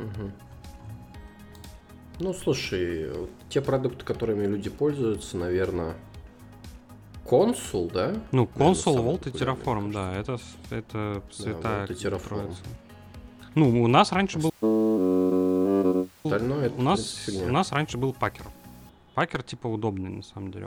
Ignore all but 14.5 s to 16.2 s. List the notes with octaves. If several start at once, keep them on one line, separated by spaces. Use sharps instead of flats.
A2
F#2
F#2
G2
F#2
F#2